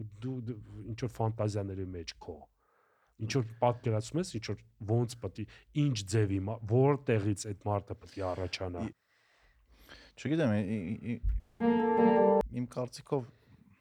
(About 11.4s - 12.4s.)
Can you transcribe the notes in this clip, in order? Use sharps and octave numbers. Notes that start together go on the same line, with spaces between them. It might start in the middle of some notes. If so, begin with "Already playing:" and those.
A#3 A4
A4
G3 A#3
G3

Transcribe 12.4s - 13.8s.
իմ կարծիքով